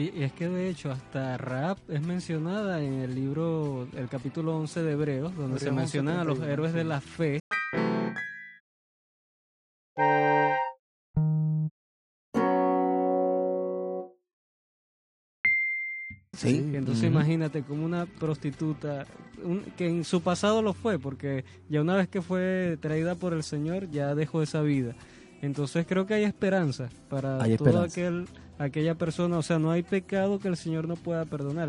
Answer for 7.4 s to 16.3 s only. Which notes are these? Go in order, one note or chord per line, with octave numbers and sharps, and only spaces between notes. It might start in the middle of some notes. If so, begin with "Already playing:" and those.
D#6 G6 A#6 B6 D7
C3 E3 F#3 A3
G#6 B6
D3 C5 G5 A#5
D#3
F#3 B3 C#4
C7